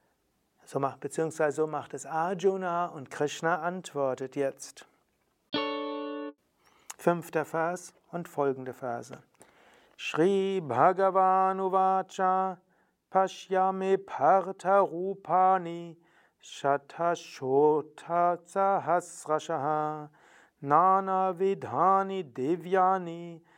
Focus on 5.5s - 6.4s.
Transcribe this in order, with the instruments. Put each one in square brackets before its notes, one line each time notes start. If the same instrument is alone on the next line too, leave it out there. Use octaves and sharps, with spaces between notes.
[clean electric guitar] D4 A4 C#5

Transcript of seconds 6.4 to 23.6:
Fünfter Vers und folgende Verse. Shri Bhagavan Uvacha Pashyame Partha Rupani Shatashota Sahasrashaha Nana Vidhani Devyani